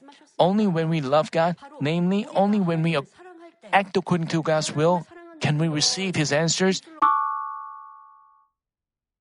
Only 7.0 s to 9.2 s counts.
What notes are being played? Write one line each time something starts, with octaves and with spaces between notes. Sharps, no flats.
A5 C#6 D6 E6 F#6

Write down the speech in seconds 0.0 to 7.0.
Only when we love God, namely only when we act according to God's will, can we receive His answers